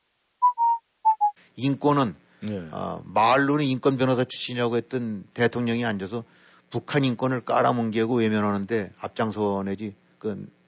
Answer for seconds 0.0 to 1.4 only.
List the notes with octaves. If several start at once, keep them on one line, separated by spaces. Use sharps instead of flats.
B5
A#5
A5
G#5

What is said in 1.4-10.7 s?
인권은 네. 어, 말로는 인권 변호사 출신이라고 했던 대통령이 앉아서 북한 인권을 깔아뭉개고 외면하는데 앞장서 내지 그